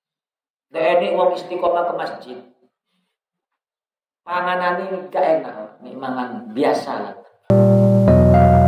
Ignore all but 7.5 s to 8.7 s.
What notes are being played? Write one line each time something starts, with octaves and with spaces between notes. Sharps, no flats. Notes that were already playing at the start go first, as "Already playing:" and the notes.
Already playing: A#2 G3 D5
E2 B2 F#3 D#5
F5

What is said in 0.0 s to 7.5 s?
ini uang istiqomah ke masjid. Panganan ini gak enak, ini mangan biasa lah.